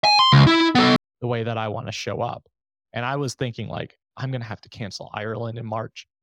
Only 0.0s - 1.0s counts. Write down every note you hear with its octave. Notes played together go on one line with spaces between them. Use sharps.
G#5
C6
C#2
E4
B3 A4